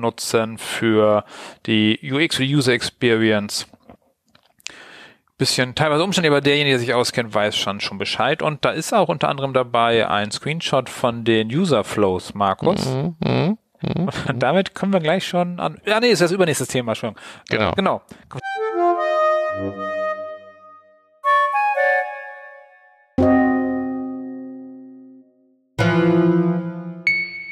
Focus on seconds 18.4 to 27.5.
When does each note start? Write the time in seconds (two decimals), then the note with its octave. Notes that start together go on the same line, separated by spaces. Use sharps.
18.41 G5
18.58 A4
18.74 F4
18.97 D#5
19.52 G2
19.76 D#5
21.25 D5 C#6
21.53 G#5
21.74 C#5 D5 F#5
23.18 C4 F#4 D#5
25.79 E3 F3
27.07 C#7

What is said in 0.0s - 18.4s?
nutzen für die UX, für die User Experience. Bisschen teilweise umständlich, aber derjenige, der sich auskennt, weiß schon schon Bescheid. Und da ist auch unter anderem dabei ein Screenshot von den User Flows, Markus. Mhm, mh. Mhm. Und damit kommen wir gleich schon an. Ja, nee, ist das übernächstes Thema schon. Genau. Genau. Kommen